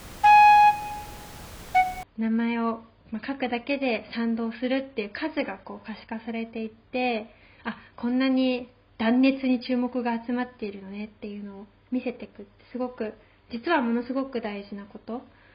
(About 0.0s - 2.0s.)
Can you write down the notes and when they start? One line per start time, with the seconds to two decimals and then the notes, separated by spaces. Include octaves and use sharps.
0.23 G#5
1.75 F#5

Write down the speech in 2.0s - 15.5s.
名前を、まあ書くだけで賛同するっていう数がこう可視化されていって、あ、こんなに断熱に注目が集まっているのねっていうのを見せていくってすごく、実はものすごく大事なこと